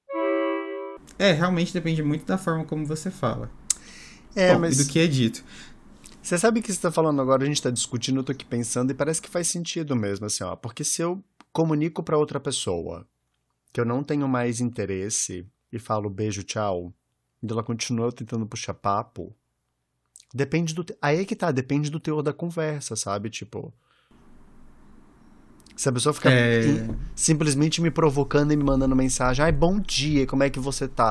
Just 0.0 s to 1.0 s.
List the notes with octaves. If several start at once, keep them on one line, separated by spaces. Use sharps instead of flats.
E4 G4 C#5